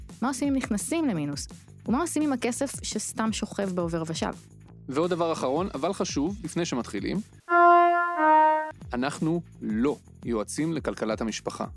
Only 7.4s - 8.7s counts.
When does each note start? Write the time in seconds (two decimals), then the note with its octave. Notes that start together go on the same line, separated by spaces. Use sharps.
7.50 F4
8.18 D#4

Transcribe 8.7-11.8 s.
אנחנו לא יועצים לכלכלת המשפחה.